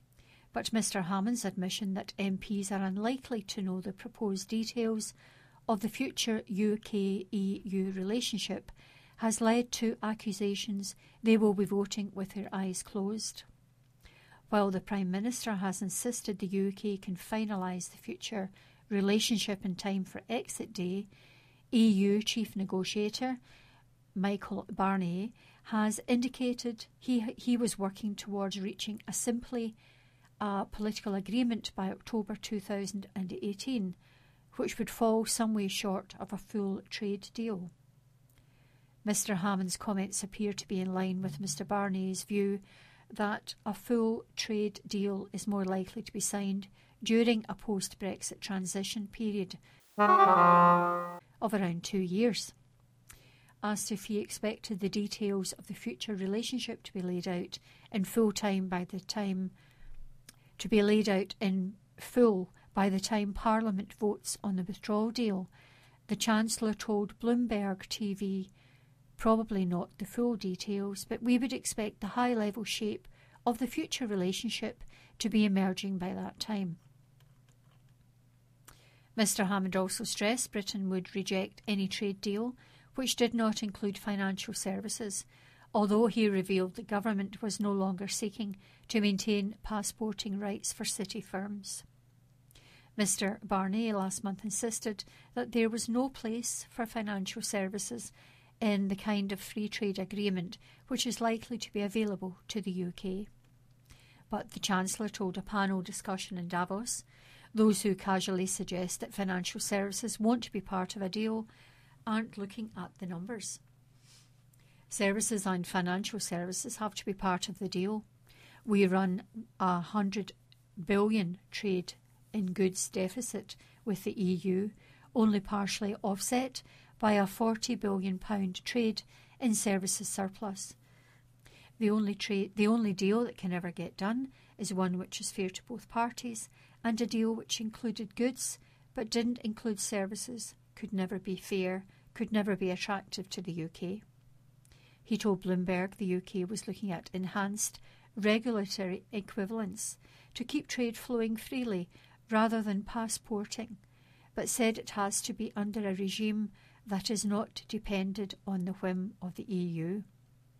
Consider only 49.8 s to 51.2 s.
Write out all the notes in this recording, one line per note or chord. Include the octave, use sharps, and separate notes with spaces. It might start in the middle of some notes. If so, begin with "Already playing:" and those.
G#3
F#4
G4
F#3
F3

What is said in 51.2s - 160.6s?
of around two years. Asked if he expected the details of the future relationship to be laid out in full time by the time to be laid out in full by the time Parliament votes on the withdrawal deal, the Chancellor told Bloomberg TV probably not the full details, but we would expect the high level shape of the future relationship to be emerging by that time. Mr. Hammond also stressed Britain would reject any trade deal which did not include financial services, although he revealed the government was no longer seeking to maintain passporting rights for city firms. Mr. Barnier last month insisted that there was no place for financial services in the kind of free trade agreement which is likely to be available to the UK. But the Chancellor told a panel discussion in Davos those who casually suggest that financial services won't be part of a deal aren't looking at the numbers. Services and financial services have to be part of the deal. We run a hundred billion trade in goods deficit with the EU, only partially offset by a £40 billion trade in services surplus. The only, trade, the only deal that can ever get done is one which is fair to both parties, and a deal which included goods but didn't include services could never be fair, could never be attractive to the UK. He told Bloomberg the UK was looking at enhanced regulatory equivalence to keep trade flowing freely rather than passporting, but said it has to be under a regime that is not dependent on the whim of the EU.